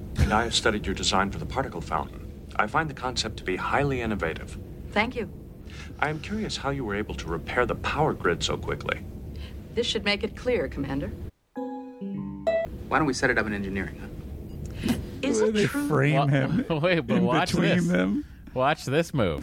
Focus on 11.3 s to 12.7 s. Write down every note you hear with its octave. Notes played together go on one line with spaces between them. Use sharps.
C4 B4 G#5
G3
C#2 D3
E5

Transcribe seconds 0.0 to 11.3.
And I have studied your design for the particle fountain. I find the concept to be highly innovative. Thank you. I am curious how you were able to repair the power grid so quickly. This should make it clear, Commander.